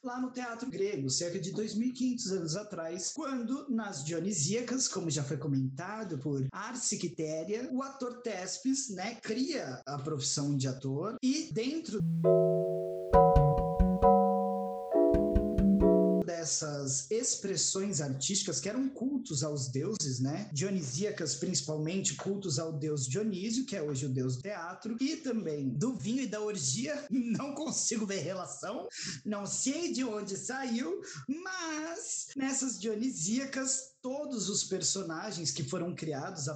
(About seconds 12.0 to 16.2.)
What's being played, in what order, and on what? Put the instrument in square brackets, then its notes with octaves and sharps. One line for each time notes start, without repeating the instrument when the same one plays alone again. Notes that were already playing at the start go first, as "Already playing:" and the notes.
Already playing: [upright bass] E3
[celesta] F#4 A#4 C#5 E5
[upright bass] E3 [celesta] A#4 C#5 F#5 B5
[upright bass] D3
E3
F#3
[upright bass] G3 [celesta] A#4 C#5 F#5 B5
[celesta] D4 F4 G#4 B4 E5
[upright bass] G#3
G#3
G3
[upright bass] F#3 [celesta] D4 F4 G#4 B4 E5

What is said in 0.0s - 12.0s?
lá no teatro grego, cerca de 2.500 anos atrás, quando nas Dionisíacas, como já foi comentado por Arce Quitéria, o ator Tespes né, cria a profissão de ator e dentro